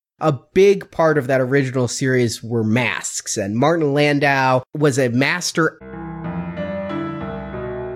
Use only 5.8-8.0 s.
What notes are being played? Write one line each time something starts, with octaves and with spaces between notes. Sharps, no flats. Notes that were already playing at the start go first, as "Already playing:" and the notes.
Already playing: C2
E3
F2
G2 D4
D3 E4
C2
B2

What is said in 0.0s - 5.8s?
A big part of that original series were masks, and Martin Landau was a master